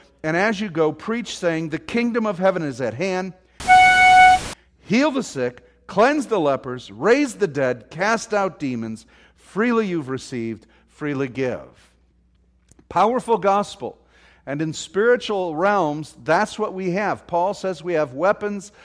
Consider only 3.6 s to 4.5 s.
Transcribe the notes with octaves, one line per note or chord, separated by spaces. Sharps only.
F#5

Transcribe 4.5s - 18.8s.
Heal the sick, cleanse the lepers, raise the dead, cast out demons. Freely you've received, freely give. Powerful gospel. And in spiritual realms, that's what we have. Paul says we have weapons.